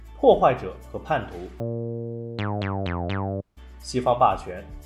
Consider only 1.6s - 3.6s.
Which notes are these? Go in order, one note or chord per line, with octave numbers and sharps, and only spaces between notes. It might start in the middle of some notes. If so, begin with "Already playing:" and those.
Already playing: A#2
G#2
G2
F2
G2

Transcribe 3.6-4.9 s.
西方霸权、